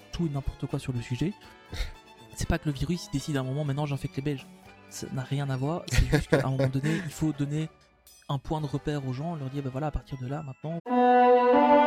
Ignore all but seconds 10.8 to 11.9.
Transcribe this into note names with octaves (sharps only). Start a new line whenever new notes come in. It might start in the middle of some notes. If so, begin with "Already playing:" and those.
B3
D4